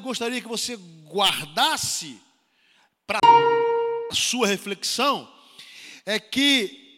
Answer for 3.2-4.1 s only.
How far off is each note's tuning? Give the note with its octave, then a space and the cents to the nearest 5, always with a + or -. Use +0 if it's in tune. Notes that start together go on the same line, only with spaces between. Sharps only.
A#4 -5 A#5 +0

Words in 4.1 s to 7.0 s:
a sua reflexão é que